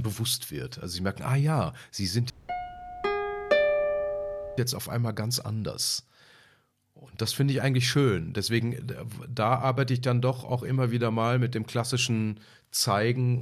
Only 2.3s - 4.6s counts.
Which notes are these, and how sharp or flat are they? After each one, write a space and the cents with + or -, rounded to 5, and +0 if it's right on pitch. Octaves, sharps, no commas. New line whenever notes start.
F#5 -45
G#4 -30
D5 +10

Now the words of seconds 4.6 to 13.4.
jetzt auf einmal ganz anders. Und das finde ich eigentlich schön. Deswegen, da arbeite ich dann doch auch immer wieder mal mit dem klassischen Zeigen